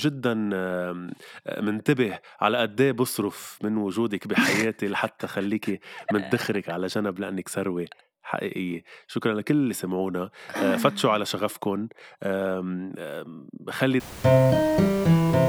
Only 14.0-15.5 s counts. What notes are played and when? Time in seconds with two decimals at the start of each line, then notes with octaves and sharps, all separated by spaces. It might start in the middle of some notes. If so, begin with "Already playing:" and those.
14.24 C3
14.52 D#4
14.78 G3
15.05 E3
15.33 C3